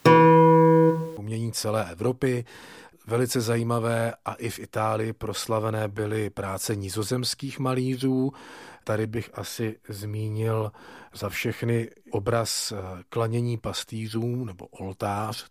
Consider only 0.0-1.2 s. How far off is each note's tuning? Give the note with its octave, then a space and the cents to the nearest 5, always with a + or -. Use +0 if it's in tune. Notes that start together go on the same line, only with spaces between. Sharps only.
E3 -25